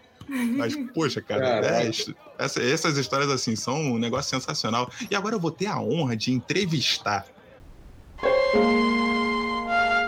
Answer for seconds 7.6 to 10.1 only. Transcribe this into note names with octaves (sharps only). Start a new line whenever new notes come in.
C5 C#5 C6
G#3 A#3
F5